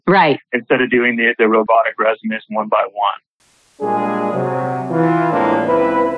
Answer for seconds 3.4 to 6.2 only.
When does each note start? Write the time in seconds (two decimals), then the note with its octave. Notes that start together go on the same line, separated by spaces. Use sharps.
3.81 A#2 G3 G#3 D4 G#4
4.34 C3 F#3
4.91 E3 F4
5.32 A2 E3 G#3 A#3 C4 D4
5.65 C#2 C4 E4 B4